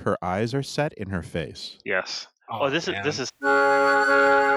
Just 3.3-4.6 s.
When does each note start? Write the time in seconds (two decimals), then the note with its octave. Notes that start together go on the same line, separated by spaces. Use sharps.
3.41 C#4 G#4 C#5 F#6
4.05 C#4 G#4 C#5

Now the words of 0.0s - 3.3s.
her eyes are set in her face. yes. Oh, this is this is